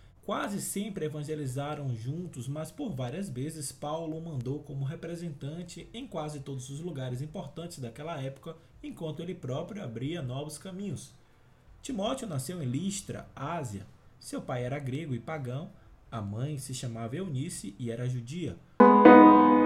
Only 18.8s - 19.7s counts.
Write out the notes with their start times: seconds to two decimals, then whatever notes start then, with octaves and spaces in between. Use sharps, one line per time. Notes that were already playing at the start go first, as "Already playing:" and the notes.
Already playing: G#3 B3
19.05 B3 D#4